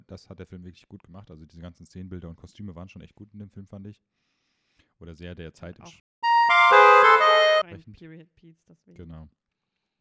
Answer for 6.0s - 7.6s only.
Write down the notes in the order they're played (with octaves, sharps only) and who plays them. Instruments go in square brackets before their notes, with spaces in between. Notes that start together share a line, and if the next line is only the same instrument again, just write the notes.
[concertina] A#5
F5 C6 D6
G#4 B4 C5
A4 C6
D#5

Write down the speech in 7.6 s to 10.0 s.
ein entsprechend. Period Piece, deswegen. Genau.